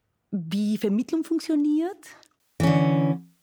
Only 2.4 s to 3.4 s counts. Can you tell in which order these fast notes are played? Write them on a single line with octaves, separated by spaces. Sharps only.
E3 C#4 D3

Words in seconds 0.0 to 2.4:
wie Vermittlung funktioniert